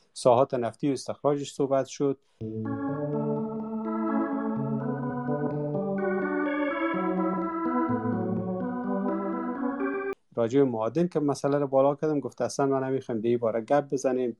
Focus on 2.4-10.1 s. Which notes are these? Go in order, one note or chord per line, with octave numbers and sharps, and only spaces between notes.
A2
C#4
D3
A3
A3
A3
E4
C#4
A3
C#3
B3
B3
D3
D3
G3
F#4
D4
C#5
E4
F#3
E4
E4
B3
A2
F#3
F#3
B3
G3
E4
B3
C#4
G4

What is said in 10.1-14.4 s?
راجع به معادن که مسئله رو بالا کردم. گفت اصلا ما نمی‌خوایم دیگه باره گپ بزنیم.